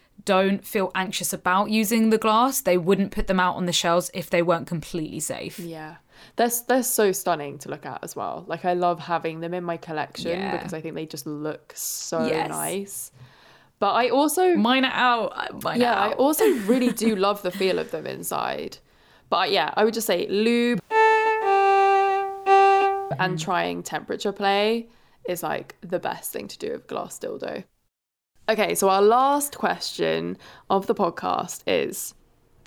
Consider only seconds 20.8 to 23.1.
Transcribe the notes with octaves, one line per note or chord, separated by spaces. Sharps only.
A4
G4
G4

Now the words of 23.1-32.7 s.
Mm-hmm. and trying temperature play is like the best thing to do with glass dildo. Okay, so our last question of the podcast is